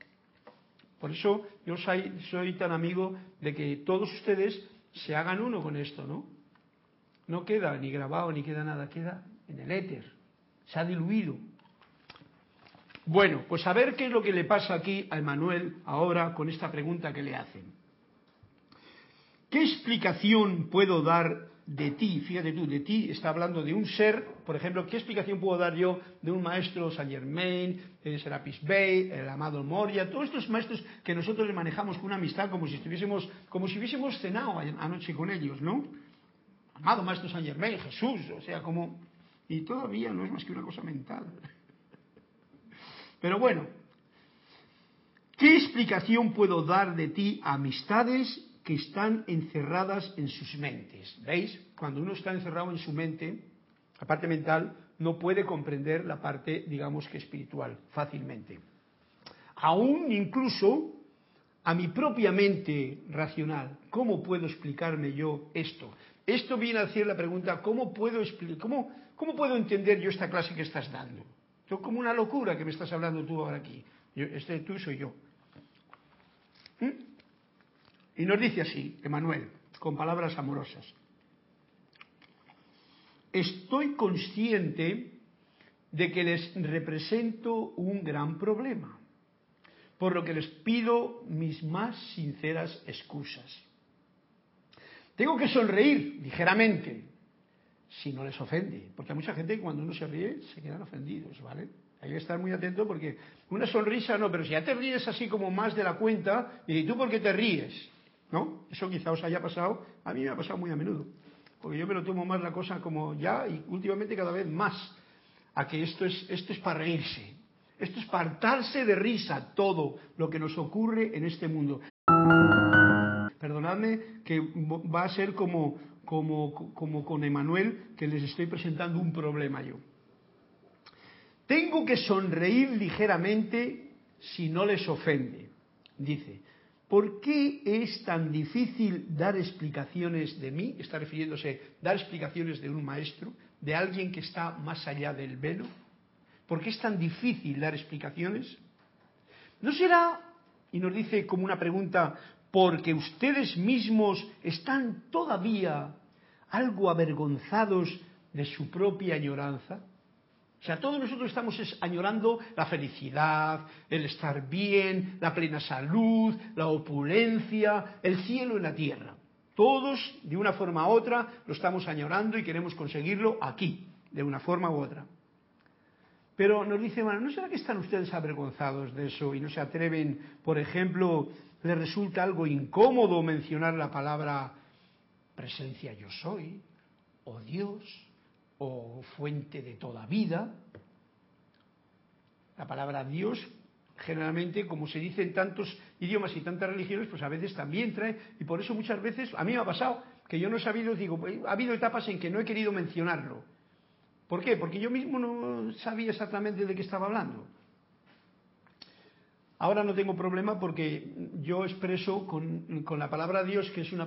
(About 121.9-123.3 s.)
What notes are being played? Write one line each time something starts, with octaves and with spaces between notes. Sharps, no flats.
E3 E6
E3
F6
G#2
F6
G#2
G#2 F#6
G#2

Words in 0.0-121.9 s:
Por eso yo soy, soy tan amigo de que todos ustedes se hagan uno con esto, ¿no? No queda ni grabado ni queda nada, queda en el éter, se ha diluido. Bueno, pues a ver qué es lo que le pasa aquí a Emanuel ahora con esta pregunta que le hacen. ¿Qué explicación puedo dar de ti? Fíjate tú, de ti está hablando de un ser, por ejemplo, ¿qué explicación puedo dar yo de un maestro Saint Germain, de Serapis Bey, el amado Moria, todos estos maestros que nosotros le manejamos con una amistad como si estuviésemos, como si hubiésemos cenado anoche con ellos, ¿no? Amado maestro Saint Germain, Jesús, o sea, como y todavía no es más que una cosa mental. Pero bueno, ¿qué explicación puedo dar de ti amistades que están encerradas en sus mentes. ¿Veis? Cuando uno está encerrado en su mente, la parte mental, no puede comprender la parte, digamos que espiritual, fácilmente. Aún incluso a mi propia mente racional, ¿cómo puedo explicarme yo esto? Esto viene a decir la pregunta, ¿cómo puedo, cómo, cómo puedo entender yo esta clase que estás dando? Yo como una locura que me estás hablando tú ahora aquí. este tú soy yo. ¿Mm? Y nos dice así, Emanuel, con palabras amorosas. Estoy consciente de que les represento un gran problema, por lo que les pido mis más sinceras excusas. Tengo que sonreír ligeramente, si no les ofende, porque a mucha gente cuando uno se ríe se quedan ofendidos, ¿vale? Hay que estar muy atento porque una sonrisa no, pero si ya te ríes así como más de la cuenta, y tú por qué te ríes, ¿No? Eso quizá os haya pasado, a mí me ha pasado muy a menudo, porque yo me lo tomo más la cosa como ya y últimamente cada vez más, a que esto es, esto es para reírse, esto es para hartarse de risa todo lo que nos ocurre en este mundo.